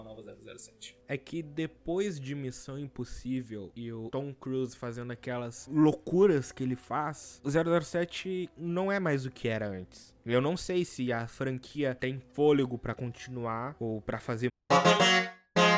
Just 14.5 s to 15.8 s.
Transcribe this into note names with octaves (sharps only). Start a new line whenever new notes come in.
C#3 F3
F3 G#3
F#3 A#3
F3 G#3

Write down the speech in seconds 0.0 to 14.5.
nova 007. É que depois de Missão Impossível e o Tom Cruise fazendo aquelas loucuras que ele faz, o 007 não é mais o que era antes. Eu não sei se a franquia tem fôlego para continuar ou para fazer